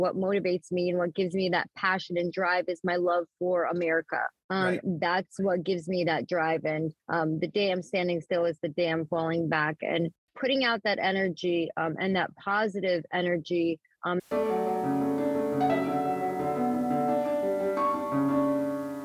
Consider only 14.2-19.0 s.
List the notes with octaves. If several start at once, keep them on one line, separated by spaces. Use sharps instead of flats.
A3 D5
F#3
F#3
C#3
A3
D4
A3
C#3
F#5
F#3 E5
D3
F#3
F#3
D3
B3
D3
D3
D4
D4
G3
G3
D4 C#6
D4
C#3
D4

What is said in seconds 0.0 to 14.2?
what motivates me and what gives me that passion and drive is my love for america um, right. that's what gives me that drive and um, the day i'm standing still is the day i'm falling back and putting out that energy um, and that positive energy um,